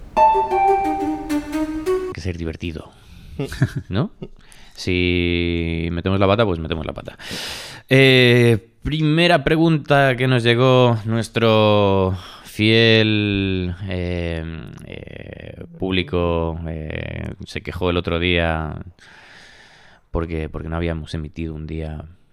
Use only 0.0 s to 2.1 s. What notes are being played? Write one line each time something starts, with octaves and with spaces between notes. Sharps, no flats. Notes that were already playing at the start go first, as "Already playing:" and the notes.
D#5 A5
G4
F#4 G5
G4
D#4
D4
D#4
D4
D#4
F#4